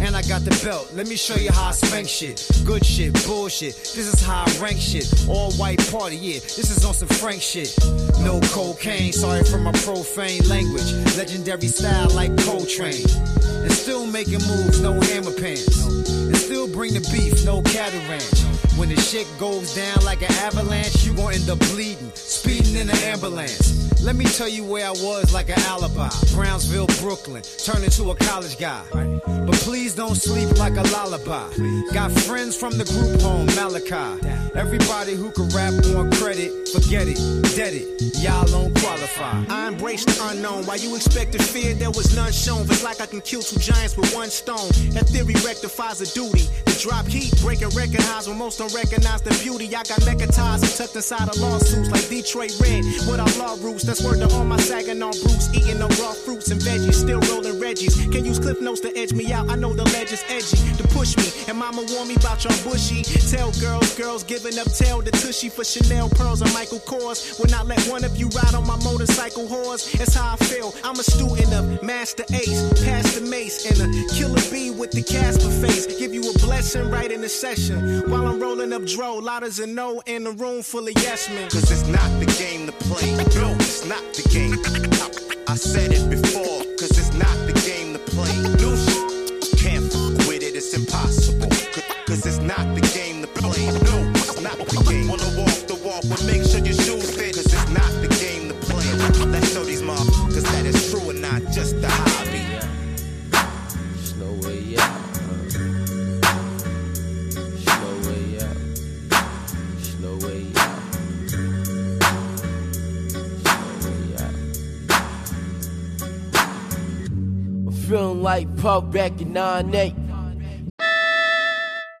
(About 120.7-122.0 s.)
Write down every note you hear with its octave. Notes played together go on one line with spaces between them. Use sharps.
E5 A6